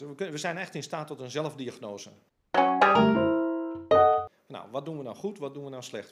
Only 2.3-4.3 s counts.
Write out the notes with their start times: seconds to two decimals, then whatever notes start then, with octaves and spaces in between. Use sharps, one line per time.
2.54 F#3 C#4
2.81 G3 G4 G#4
2.95 G3 A3 A#4
3.15 E4 C5
3.91 A4 D#5 F#5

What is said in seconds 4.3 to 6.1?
Nou, wat doen we nou goed, wat doen we nou slecht?